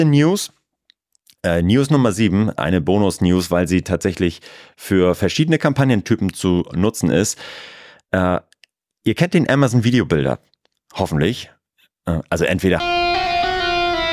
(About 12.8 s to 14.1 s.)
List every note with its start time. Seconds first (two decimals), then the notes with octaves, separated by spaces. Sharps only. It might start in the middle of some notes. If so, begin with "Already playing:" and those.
Already playing: F4
13.14 F#4
13.26 F4
13.44 F#4
13.60 F4
13.93 E4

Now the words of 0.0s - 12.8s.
News, äh, News Nummer 7, eine Bonus-News, weil sie tatsächlich für verschiedene Kampagnentypen zu nutzen ist. Äh, ihr kennt den Amazon Videobilder, hoffentlich. Äh, also entweder